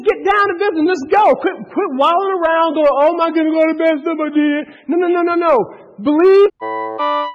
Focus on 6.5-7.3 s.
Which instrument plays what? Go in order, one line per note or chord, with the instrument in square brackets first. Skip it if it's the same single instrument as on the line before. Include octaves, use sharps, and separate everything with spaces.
[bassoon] A2 [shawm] B5
[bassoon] D4 [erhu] B5 [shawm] D6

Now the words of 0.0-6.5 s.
get down to business. Let's go. Quit, quit wallowing around going, oh my goodness, what the bad stuff I did. No, no, no, no, no. Believe